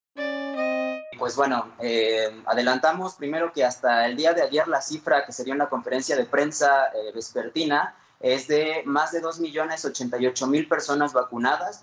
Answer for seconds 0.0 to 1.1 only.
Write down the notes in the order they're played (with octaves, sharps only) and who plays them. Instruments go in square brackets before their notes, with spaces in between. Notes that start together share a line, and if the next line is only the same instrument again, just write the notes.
[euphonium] C#4 [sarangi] D5
[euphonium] C4 [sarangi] D#5